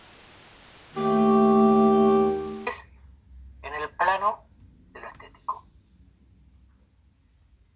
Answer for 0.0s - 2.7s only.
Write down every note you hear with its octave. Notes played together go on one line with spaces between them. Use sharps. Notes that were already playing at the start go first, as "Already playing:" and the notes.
D#2 A3 G4